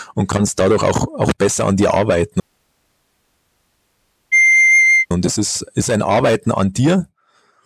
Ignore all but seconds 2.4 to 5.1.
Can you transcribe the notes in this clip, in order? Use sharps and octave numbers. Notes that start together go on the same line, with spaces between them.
C7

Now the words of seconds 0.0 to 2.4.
und kannst dadurch auch, auch besser an dir arbeiten.